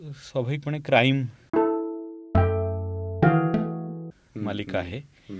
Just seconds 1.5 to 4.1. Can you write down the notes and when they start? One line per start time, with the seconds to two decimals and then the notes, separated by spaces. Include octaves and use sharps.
1.53 E4 A4
2.35 F#2 A3 E5 G5
3.22 D#3 E3 F#4 G#4 F5 G5
3.54 A3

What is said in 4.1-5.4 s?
मालिका आहे.